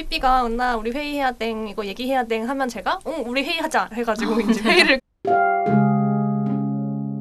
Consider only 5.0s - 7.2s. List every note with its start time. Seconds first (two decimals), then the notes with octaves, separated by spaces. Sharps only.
5.25 G4 F5
5.66 C#3 G#3 G#4
6.46 C#4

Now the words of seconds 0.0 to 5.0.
삐삐가 나 우리 회의해야 땡 이거 얘기 해야 땡 하면 제가 어 우리 회의하자 해가지고 이제 회의를